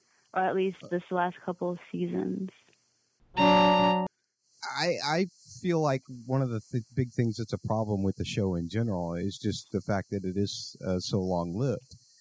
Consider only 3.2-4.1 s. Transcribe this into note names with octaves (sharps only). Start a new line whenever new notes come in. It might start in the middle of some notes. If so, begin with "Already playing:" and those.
F#3 D4 A#5